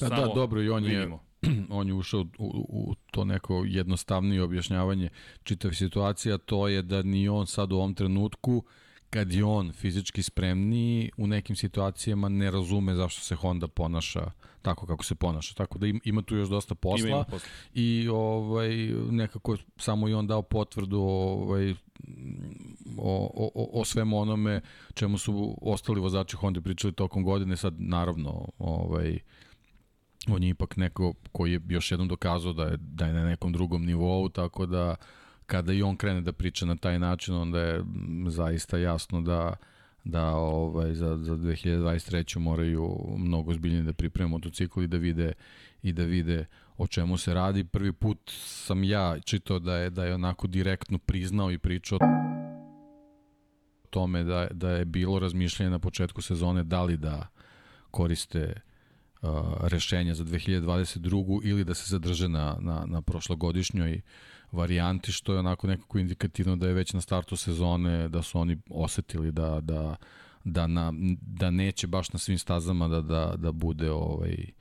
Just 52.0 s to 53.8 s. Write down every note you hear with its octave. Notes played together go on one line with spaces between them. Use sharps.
D#3 B3 D4 D5 G#5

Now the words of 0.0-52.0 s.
Da, da Samo da, dobro, i on vidimo. je, on je ušao u, u to neko jednostavnije objašnjavanje čitave situacije, a to je da ni on sad u ovom trenutku uh, kad je on fizički spremniji, u nekim situacijama ne razume zašto se Honda ponaša tako kako se ponaša. Tako da ima tu još dosta posla, ima posla. i ovaj, nekako samo i on dao potvrdu ovaj, o, o, o svemu onome čemu su ostali vozači Honda pričali tokom godine. Sad, naravno, ovaj, on je ipak neko koji je još jednom dokazao da je, da je na nekom drugom nivou, tako da kada i on krene da priča na taj način, onda je zaista jasno da da ovaj za za 2023 moraju mnogo zbiljnije da pripreme motocikl i da vide i da vide o čemu se radi. Prvi put sam ja čitao da je da je onako direktno priznao i pričao o